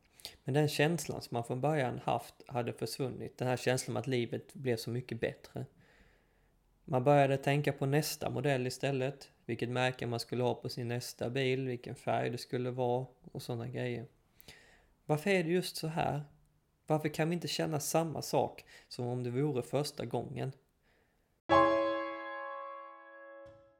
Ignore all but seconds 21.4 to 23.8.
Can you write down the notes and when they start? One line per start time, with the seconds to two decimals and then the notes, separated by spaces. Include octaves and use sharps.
21.49 E4 C#5 G#5 C6